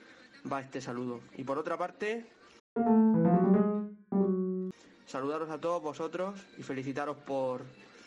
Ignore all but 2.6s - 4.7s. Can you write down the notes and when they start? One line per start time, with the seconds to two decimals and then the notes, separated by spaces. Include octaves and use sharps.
2.76 A#3
2.86 A3
3.14 E3
3.25 F3
3.34 F#3
3.44 G3
3.54 G#3
4.12 G3
4.20 F#3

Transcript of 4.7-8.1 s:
saludaros a todos vosotros y felicitaros por